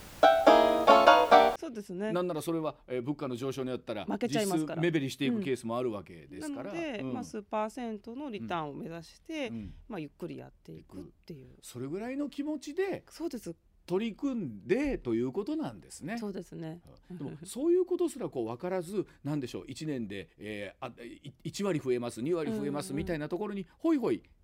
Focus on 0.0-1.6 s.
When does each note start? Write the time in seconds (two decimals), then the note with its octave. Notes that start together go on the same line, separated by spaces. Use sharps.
0.23 E5 F#5 G5
0.47 A#3 D#4 E4 G#4
0.87 A3 C#4 D4 F4 A4
1.07 D#4 B4 C#5 F5 A5
1.31 A#3 D4 G4 E5 F#5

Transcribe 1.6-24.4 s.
そうですね。なんならそれは、えー、物価の上昇にあったら負けちゃいますから。目減りしていくケースもあるわけですから、なので、まあ、数パーセントのリターンを目指して、まあ、ゆっくりやっていくっていう。それぐらいの気持ちでそうです取り組んでということなんですね。そうですね。でもそういうことすらこう分からずなんでしょう1年で、えー、あ1割増えます2割増えますみたいなところにほいほい